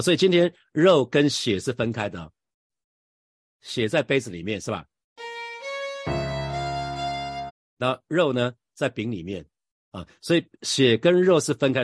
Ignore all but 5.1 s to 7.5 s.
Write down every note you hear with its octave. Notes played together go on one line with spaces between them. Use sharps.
A#4
C#5
C#2 C#3 F3 E5
F5
F5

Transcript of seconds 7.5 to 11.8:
那肉呢在饼里面啊！所以血跟肉是分开。